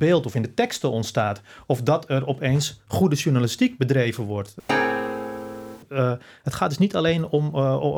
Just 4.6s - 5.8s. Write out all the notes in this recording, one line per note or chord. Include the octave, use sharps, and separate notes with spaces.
A2 A#3 C4 G#4 C#5 G5